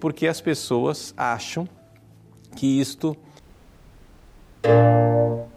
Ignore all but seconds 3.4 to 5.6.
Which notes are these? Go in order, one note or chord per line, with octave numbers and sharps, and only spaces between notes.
A#2 A#3 D4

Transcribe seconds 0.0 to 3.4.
Porque as pessoas acham que isto